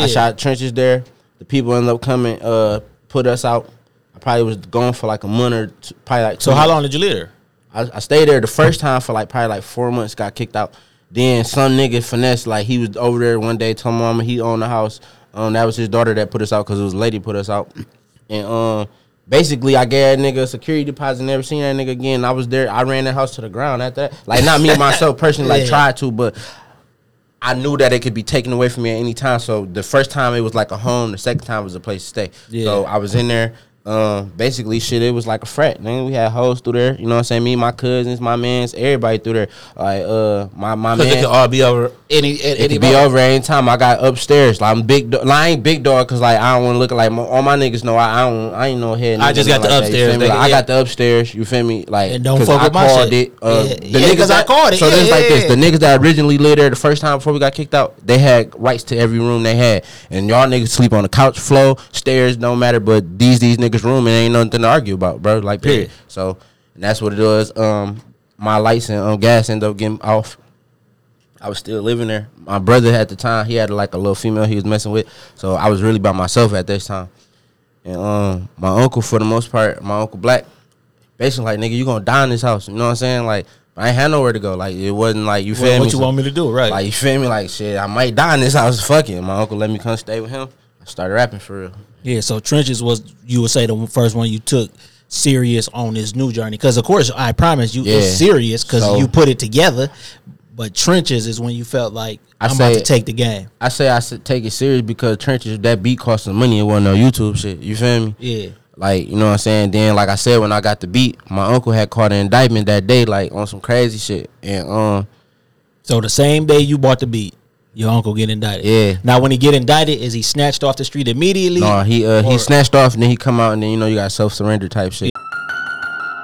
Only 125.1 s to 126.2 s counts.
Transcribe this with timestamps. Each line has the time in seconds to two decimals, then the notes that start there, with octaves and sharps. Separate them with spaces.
125.15 E6
125.32 F6
125.49 F#6
125.66 F6
125.82 F6
126.00 E6